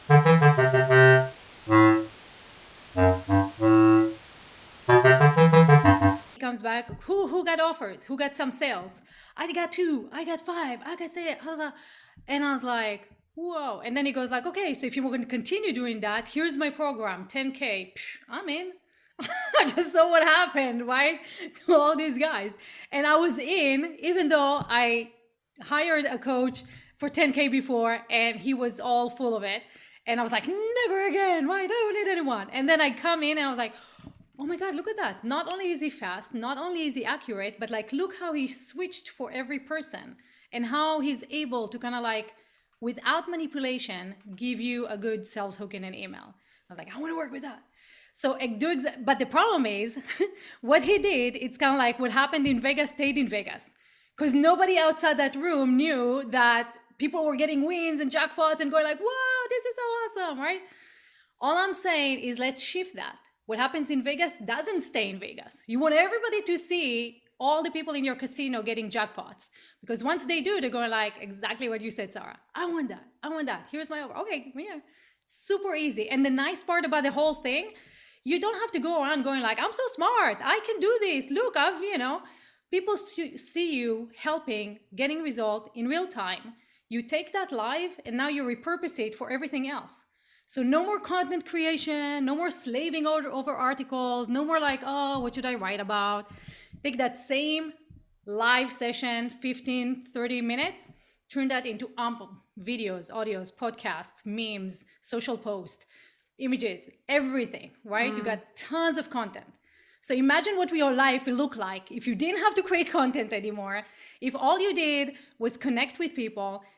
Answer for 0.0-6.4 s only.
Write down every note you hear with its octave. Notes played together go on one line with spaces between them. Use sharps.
D3
E3
D3
C3
C3
C3
A2
F#2
G2
A2
B2
C3
D3
E3
E3
D3
G2
G2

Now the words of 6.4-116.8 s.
comes back. Who who got offers? Who got some sales? I got two. I got five. I got six. And I was like, whoa. And then he goes like, okay, so if you want to continue doing that, here's my program, 10K. Psh, I'm in. I just saw what happened, right? To all these guys. And I was in, even though I hired a coach for 10K before and he was all full of it. And I was like, never again, right? I don't need anyone. And then I come in and I was like, oh my God, look at that. Not only is he fast, not only is he accurate, but like, look how he switched for every person and how he's able to kind of like, without manipulation, give you a good sales hook in an email. I was like, I want to work with that. So do exa- but the problem is what he did, it's kind of like what happened in Vegas stayed in Vegas. Because nobody outside that room knew that people were getting wins and jackpots and going like, wow, this is so awesome, right? All I'm saying is let's shift that. What happens in Vegas doesn't stay in Vegas. You want everybody to see all the people in your casino getting jackpots. Because once they do, they're going like exactly what you said, Sarah. I want that. I want that. Here's my over. Okay, yeah. Super easy. And the nice part about the whole thing you don't have to go around going like i'm so smart i can do this look i've you know people see you helping getting result in real time you take that live and now you repurpose it for everything else so no more content creation no more slaving over, over articles no more like oh what should i write about take that same live session 15 30 minutes turn that into ample videos audios podcasts memes social posts images, everything, right? Mm. You got tons of content. So imagine what your life will look like if you didn't have to create content anymore. If all you did was connect with people,